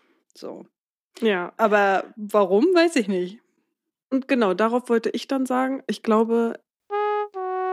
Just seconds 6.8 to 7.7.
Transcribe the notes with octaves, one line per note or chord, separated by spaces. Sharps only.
G#4
F#4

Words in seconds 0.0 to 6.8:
So. Ja. Aber warum, weiß ich nicht. Und genau, darauf wollte ich dann sagen, ich glaube,